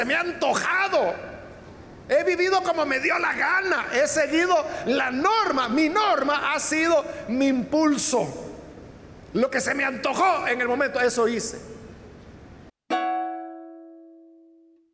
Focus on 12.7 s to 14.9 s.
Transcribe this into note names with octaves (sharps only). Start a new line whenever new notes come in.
E4 C#5 F#5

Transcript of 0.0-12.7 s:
me ha antojado. He vivido como me dio la gana. He seguido la norma. Mi norma ha sido mi impulso. Lo que se me antojó en el momento, eso hice.